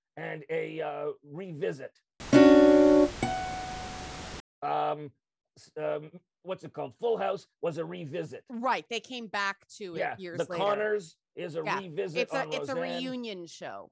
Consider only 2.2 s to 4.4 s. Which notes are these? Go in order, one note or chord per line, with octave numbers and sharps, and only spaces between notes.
C#4 D4 F#4
F#5